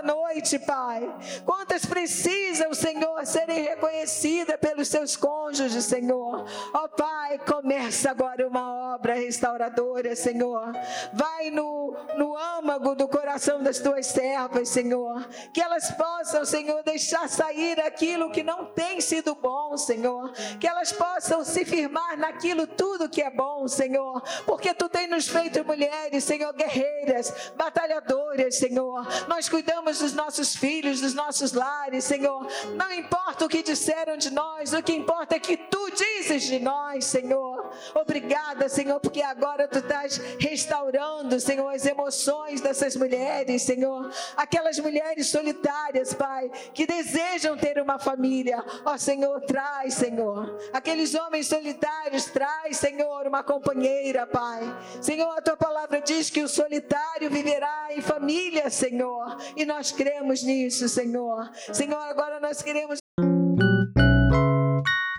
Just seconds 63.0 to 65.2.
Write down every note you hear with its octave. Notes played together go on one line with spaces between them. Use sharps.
F3 C#4
A#2 F#3 G3 G4 F#6
B1 C#4 E5 F#6
C#3 B4 E5 C6
C#6 F#6 A#6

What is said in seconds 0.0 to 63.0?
noite, Pai. Quantas precisam, Senhor, serem reconhecidas pelos seus cônjuges, Senhor. Ó oh, Pai, começa agora uma obra restauradora adoradora, Senhor. Vai no, no âmago do coração das tuas servas, Senhor. Que elas possam, Senhor, deixar sair aquilo que não tem sido bom, Senhor. Que elas possam se firmar naquilo tudo que é bom, Senhor. Porque tu tens nos feito mulheres, Senhor, guerreiras, batalhadoras, Senhor. Nós cuidamos dos nossos filhos, dos nossos lares, Senhor. Não importa o que disseram de nós, o que importa é que tu dizes de nós, Senhor. Obrigada, Senhor, porque agora agora tu estás restaurando, Senhor, as emoções dessas mulheres, Senhor. Aquelas mulheres solitárias, Pai, que desejam ter uma família. Ó Senhor, traz, Senhor. Aqueles homens solitários, traz, Senhor, uma companheira, Pai. Senhor, a tua palavra diz que o solitário viverá em família, Senhor. E nós cremos nisso, Senhor. Senhor, agora nós queremos